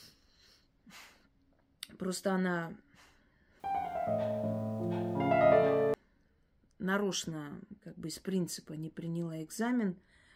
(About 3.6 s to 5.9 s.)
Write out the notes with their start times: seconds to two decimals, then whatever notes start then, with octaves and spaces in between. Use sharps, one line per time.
3.64 G5
3.75 F#5
3.85 F5
3.95 E5
4.07 A2 D#5
4.43 A2
4.80 F3
5.15 C#3
5.20 F5
5.31 E5
5.41 D#5
5.51 A3 D5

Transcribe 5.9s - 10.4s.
нарочно, как бы из принципа, не приняла экзамен,